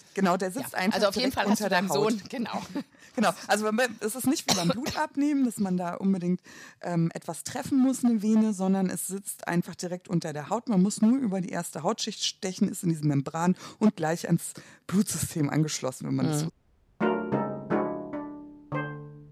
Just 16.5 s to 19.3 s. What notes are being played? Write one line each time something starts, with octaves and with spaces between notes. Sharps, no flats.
F#3 A3 D4 F4 A#4
C#3 G3 G#3 C4 D#4 A4
F3 G#3 D4 E4 F#4
D4
D3 C5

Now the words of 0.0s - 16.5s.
genau, der sitzt ja. einfach Also auf jeden Fall hast unter du deinem. Sohn, genau. Genau, also es ist nicht wie beim Blutabnehmen, dass man da unbedingt ähm, etwas treffen muss, eine Vene, sondern es sitzt einfach direkt unter der Haut. Man muss nur über die erste Hautschicht stechen, ist in diesem Membran und gleich ans Blutsystem angeschlossen, wenn man das so Mhm.